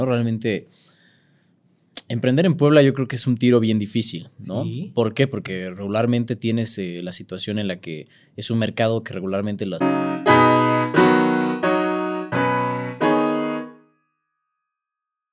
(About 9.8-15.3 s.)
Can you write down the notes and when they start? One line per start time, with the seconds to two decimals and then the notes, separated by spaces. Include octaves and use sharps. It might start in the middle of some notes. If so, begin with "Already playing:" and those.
Already playing: C#3 F#3 D#4
10.26 B2 B3 D#4 G#4
10.94 D#3 F#3 B3 F#4
11.63 F#3 D#4 F#4 C#5
12.32 B2 F#3 C#4 B4
13.00 D#3 B3 D#4 G#4 C#5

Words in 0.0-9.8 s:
Realmente Emprender en Puebla yo creo que es un tiro bien difícil, ¿no? Sí. ¿Por qué? Porque regularmente tienes eh, la situación en la que es un mercado que regularmente la